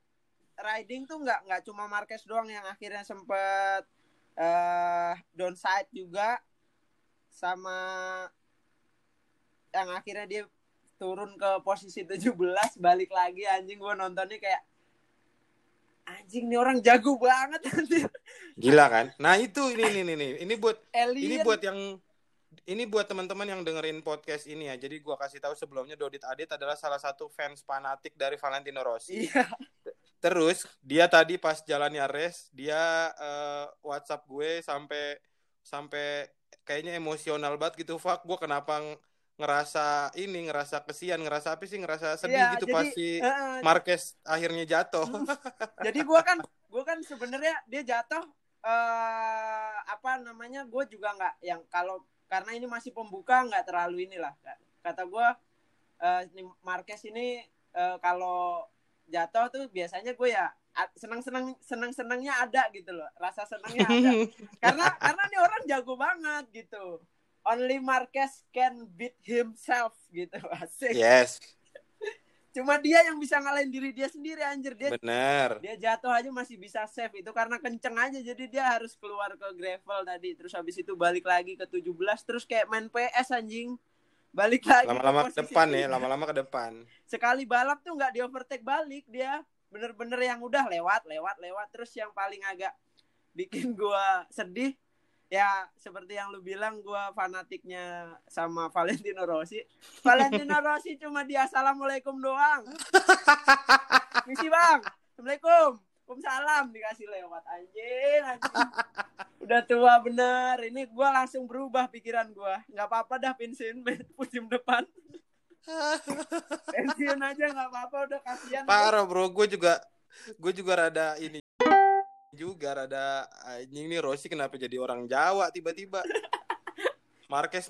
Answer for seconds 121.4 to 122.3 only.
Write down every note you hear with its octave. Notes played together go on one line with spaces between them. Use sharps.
B4
D#4
G4